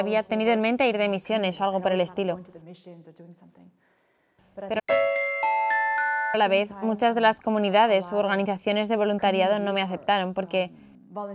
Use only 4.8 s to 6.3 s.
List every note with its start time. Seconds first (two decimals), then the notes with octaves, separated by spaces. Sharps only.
4.89 C#5 E5 C7
5.16 C7
5.43 A5
5.70 A6
5.98 F#6